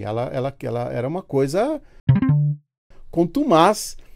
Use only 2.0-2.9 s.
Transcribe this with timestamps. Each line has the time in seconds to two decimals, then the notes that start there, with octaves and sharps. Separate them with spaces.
2.09 C3
2.15 G3
2.22 C4
2.29 D3